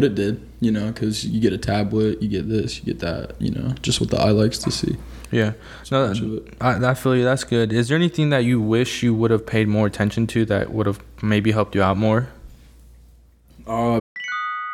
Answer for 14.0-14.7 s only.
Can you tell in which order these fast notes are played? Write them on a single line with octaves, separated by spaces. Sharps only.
B6 F#7 C#7 F#6 D#6